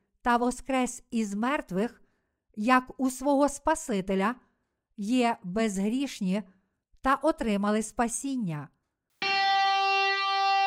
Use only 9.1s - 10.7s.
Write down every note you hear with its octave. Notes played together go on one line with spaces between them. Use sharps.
G4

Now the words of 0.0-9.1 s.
та воскрес із мертвих, як у свого Спасителя, є безгрішні та отримали спасіння.